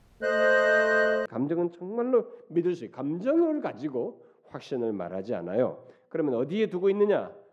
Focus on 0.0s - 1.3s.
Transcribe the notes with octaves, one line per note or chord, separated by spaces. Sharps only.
A3 C5 D#5 F#6